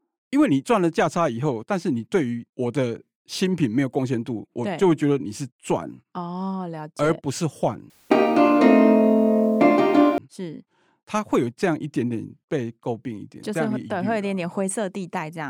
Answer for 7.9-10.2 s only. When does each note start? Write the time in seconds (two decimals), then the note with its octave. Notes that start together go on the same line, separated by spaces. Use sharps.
8.11 A#3 D#4 G4
8.36 D4 F4
8.61 A3 C4 D#4
9.61 D4 F4
9.78 D#4 G4
9.94 D4 F4